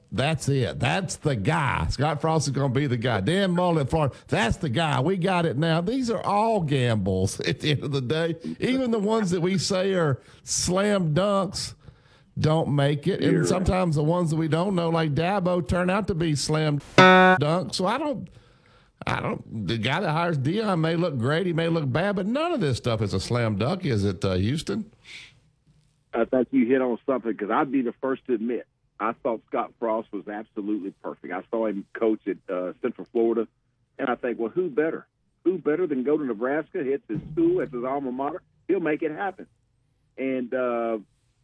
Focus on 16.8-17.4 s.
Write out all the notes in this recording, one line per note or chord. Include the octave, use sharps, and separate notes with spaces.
F#3